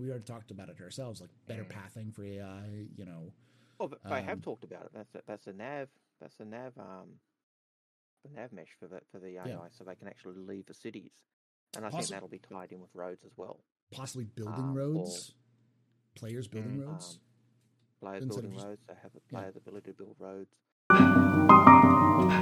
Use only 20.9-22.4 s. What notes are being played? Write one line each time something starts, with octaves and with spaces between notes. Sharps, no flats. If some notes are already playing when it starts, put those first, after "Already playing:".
Already playing: F#3 G3 D6 F#6
G2
G2
D#3
G3 C6 D#6
G2 A#5 D6
G2
D#3
F#3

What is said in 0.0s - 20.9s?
We already talked about it ourselves, like better Mm. pathing for AI. You know, Oh, but they Um, have talked about it. That's a, that's a nav. That's a nav. Um, the nav mesh for the for the AI, so they can actually leave the cities, and I think that'll be tied in with roads as well. possibly building Um, roads, players building Mm, roads. Um, players Instead building just- roads, they have the players' ability to build roads.